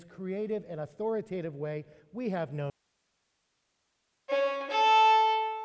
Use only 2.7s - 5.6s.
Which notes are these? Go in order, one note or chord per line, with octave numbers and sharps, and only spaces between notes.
C#4
A4